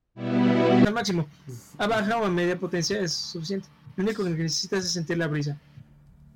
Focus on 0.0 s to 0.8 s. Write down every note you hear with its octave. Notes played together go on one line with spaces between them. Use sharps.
B2 G3 B3 E4
F#4